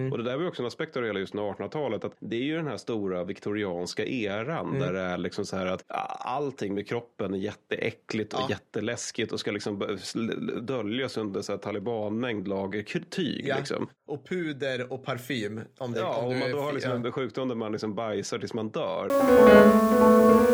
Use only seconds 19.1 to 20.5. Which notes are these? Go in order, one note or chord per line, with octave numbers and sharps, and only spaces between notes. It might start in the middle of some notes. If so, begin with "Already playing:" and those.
Already playing: C#4
C4
B3
A3
G#3
A3
B3
A3
A3
A#3
B3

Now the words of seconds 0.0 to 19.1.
Och det där var också en aspekt av det hela just under 1800-talet. Att det är ju den här stora viktorianska eran Mm. där det är liksom så här att allting med kroppen är jätteäckligt och Ja. jätteläskigt och ska liksom döljas under så här talibanmängd lager tyg. Ja. Liksom. Och puder och parfym. Om det, Ja, om om man då har liksom en sjukdom där man liksom bajsar tills man dör.